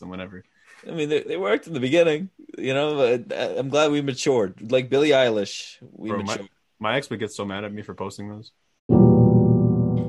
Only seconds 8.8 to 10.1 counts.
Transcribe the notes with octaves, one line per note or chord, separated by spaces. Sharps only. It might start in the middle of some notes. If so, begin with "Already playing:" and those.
B1 E2 A#2 F#3 G3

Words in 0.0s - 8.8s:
them whenever. I mean, they, they worked in the beginning, you know. But uh, I'm glad we matured. Like Billie Eilish, we Bro, my, matured. my ex would get so mad at me for posting those.